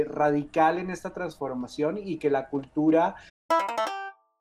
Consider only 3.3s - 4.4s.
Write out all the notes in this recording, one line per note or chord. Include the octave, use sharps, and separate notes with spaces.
E4
G3
A#3
A3
G4